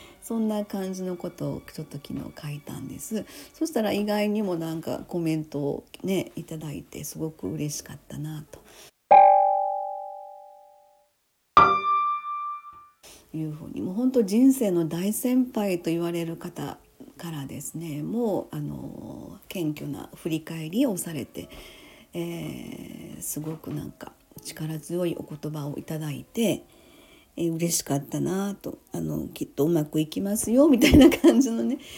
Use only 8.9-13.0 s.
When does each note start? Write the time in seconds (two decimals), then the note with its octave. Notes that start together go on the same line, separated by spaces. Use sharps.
9.11 D5 G5 G#5
11.57 D6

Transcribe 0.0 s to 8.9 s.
そんな感じのことをちょっと昨日書いたんです。そしたら意外にもなんかコメントをねいただいてすごく嬉しかったなと